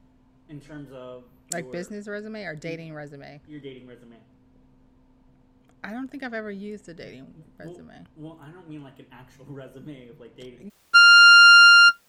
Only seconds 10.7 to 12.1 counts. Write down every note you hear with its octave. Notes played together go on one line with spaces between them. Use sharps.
F6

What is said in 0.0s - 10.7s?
in terms of like your- business resume or mm-hmm. dating resume? your dating resume? I don't think I've ever used a dating resume. Well, I don't mean like an actual resume of like dating.